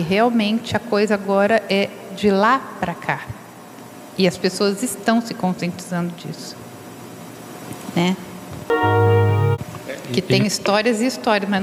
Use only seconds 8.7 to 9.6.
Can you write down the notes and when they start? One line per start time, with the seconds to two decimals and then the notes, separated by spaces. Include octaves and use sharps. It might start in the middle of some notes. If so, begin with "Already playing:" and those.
Already playing: D#4 F#4 A#4
8.82 G#2
9.06 G#3
9.28 C#3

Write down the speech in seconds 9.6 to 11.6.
Que tem histórias e histórias, mas